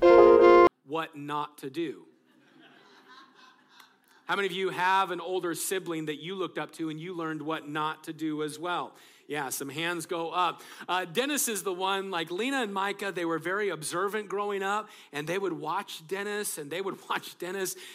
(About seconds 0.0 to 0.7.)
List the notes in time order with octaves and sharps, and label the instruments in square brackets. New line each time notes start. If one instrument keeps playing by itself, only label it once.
[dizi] F4 [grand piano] C5
[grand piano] A#4
G#4
A#4
[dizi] F4 [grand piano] C5